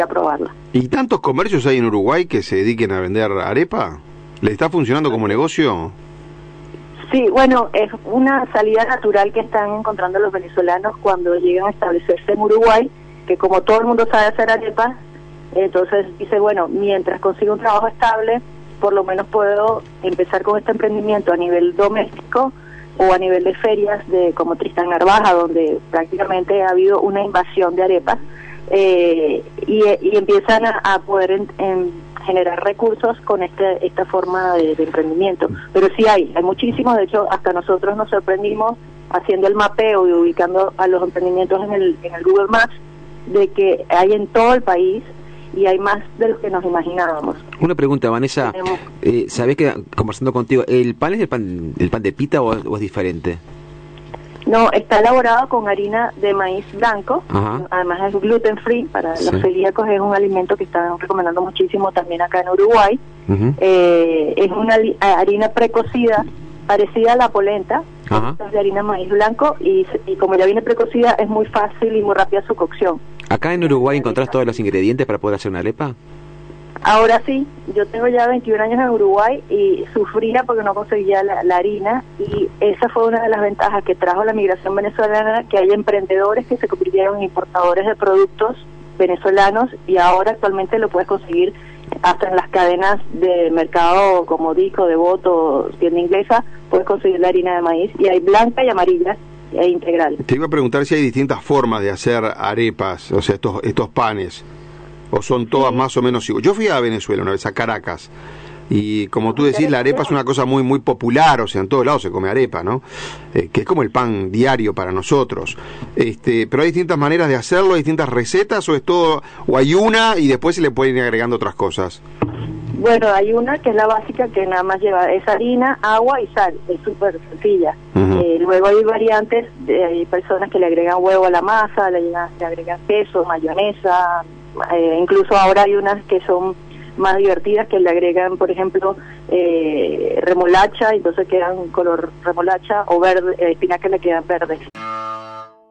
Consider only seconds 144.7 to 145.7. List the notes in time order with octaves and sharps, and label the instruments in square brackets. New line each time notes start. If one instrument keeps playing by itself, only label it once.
[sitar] A2